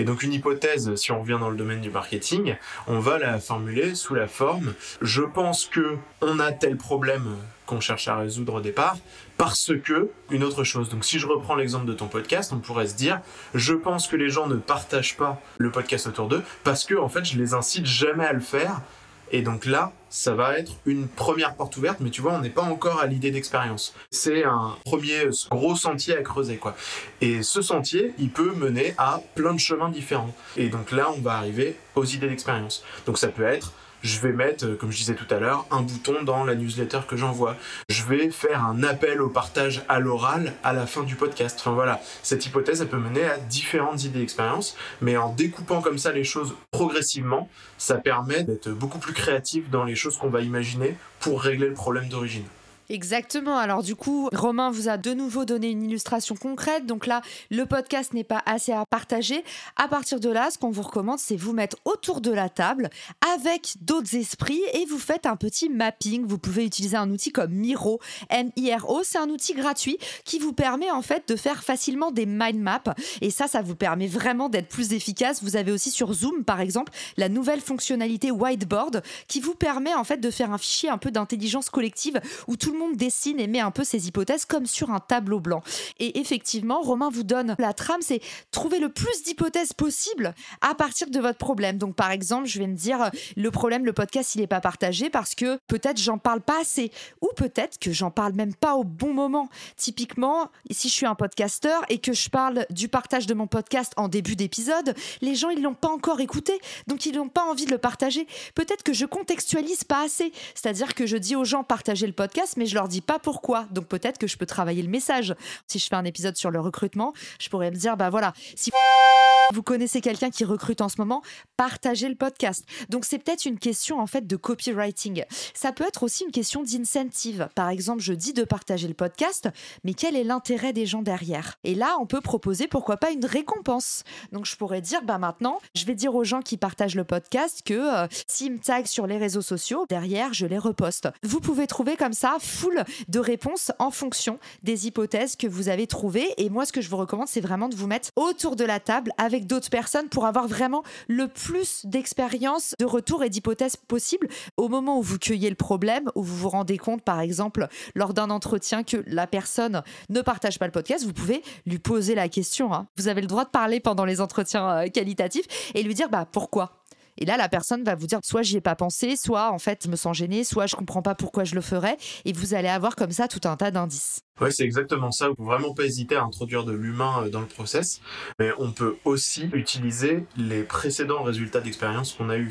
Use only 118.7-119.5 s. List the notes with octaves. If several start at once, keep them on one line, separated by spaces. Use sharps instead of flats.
C5 G5